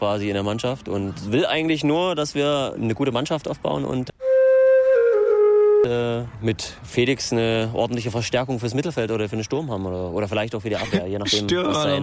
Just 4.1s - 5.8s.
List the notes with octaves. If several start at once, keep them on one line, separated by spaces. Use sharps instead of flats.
C5
A#4
G#4
A#4
G#4